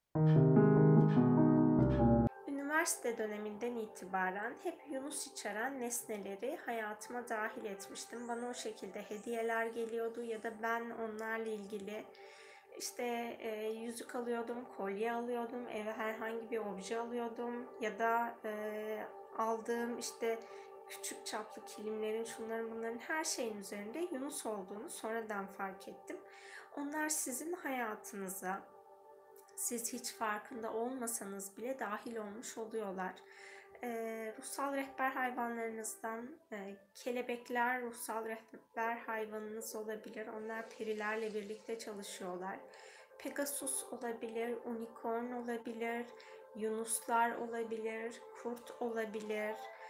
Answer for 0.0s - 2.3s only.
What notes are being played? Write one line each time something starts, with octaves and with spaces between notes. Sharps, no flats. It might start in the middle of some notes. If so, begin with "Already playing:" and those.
D#3
C3
G#3
D#3
G#3
B2
D#4
D#4
C2
A#2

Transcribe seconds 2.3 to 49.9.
üniversite döneminden itibaren hep Yunus içeren nesneleri hayatıma dahil etmiştim. Bana o şekilde hediyeler geliyordu ya da ben onlarla ilgili işte e, yüzük alıyordum, kolye alıyordum, eve herhangi bir obje alıyordum ya da e, aldığım işte küçük çaplı kilimlerin, şunların bunların her şeyin üzerinde Yunus olduğunu sonradan fark ettim. Onlar sizin hayatınıza siz hiç farkında olmasanız bile dahil olmuş oluyorlar. Ee, ruhsal rehber hayvanlarınızdan e, kelebekler ruhsal rehber hayvanınız olabilir. Onlar perilerle birlikte çalışıyorlar. Pegasus olabilir, unicorn olabilir, yunuslar olabilir, kurt olabilir